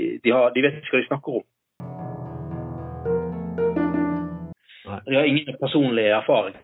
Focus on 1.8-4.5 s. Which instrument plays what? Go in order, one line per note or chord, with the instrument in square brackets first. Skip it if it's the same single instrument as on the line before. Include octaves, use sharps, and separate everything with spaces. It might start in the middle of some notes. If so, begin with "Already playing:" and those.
Already playing: [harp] F1 D3
E1
E2
E1
E2
[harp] F3 [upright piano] A#4
[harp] A3
[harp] A3 [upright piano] A#4
[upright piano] D4
[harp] A3
[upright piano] D4
[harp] E3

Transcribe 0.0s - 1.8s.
de, har, de vet ikke hva de snakker om.